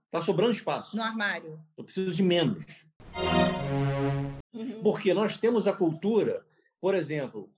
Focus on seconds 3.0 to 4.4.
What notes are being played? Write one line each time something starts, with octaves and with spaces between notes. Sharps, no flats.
E2 F#3 D#5 F5 A#5 C6
C#3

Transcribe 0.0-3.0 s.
Tá sobrando espaço. No armário. Eu preciso de menos.